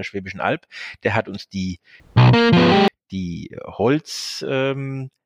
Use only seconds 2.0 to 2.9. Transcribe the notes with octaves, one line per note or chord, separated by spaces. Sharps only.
B1
A#3
F3 B3
G#3 G4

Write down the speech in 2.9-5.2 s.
die Holz, ähm,